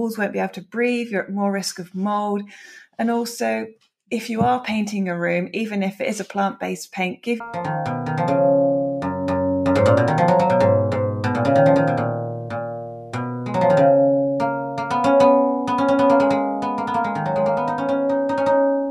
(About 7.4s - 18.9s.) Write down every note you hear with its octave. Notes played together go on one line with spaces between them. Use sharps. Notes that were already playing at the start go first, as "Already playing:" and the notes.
Already playing: A#3
F3
D#3
B2
D#3
F3
C#3
F#2
F#2
F#2
G#2
A#2
B2
D#3
F3
F#3
F#3
B2
G#2
G#2
B2
A#2
C#3
D#3
F3
D#3
B2
A#2
A#2
B2
G#3
F#3
F3
D#3
C#3
A#3
A#3
B3
C#4
B3
B3
C#4
C#4
B3
A#3
G#3
G#3
B3
A#3
B3
A#3
G#3
D#3
F#3
G#3
A#3
B3
D#4
C#4
C#4
D#4
D#4
C#4
D#4